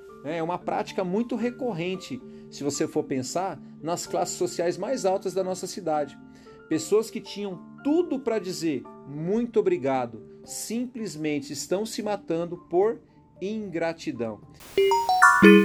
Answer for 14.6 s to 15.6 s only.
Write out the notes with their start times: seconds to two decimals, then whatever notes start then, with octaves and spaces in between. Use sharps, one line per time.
14.78 G4
14.91 A#5
15.09 F#5
15.22 B5 C#6 D6 F6 F#6 A6
15.42 G3 E4 G#4 A6 D#7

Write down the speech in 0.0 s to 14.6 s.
Né, é uma prática muito recorrente, se você for pensar, nas classes sociais mais altas da nossa cidade. Pessoas que tinham tudo para dizer muito obrigado, simplesmente estão se matando por ingratidão.